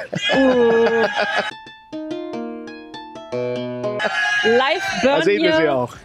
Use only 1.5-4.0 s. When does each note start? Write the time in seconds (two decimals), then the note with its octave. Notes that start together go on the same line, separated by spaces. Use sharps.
1.51 A5
1.66 A5
1.93 D#4
2.11 F4
2.33 A#3
2.67 G#5
2.94 A5
3.15 E5
3.32 B2
3.56 B3
3.84 G#3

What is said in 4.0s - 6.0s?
live Da Burn sehen wir sie auch.